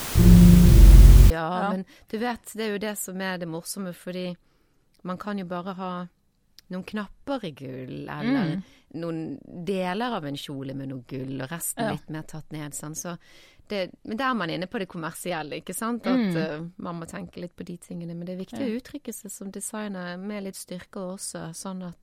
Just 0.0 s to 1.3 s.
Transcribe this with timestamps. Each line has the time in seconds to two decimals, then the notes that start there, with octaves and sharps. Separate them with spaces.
0.15 D1 G1 F3
0.64 F#1 C2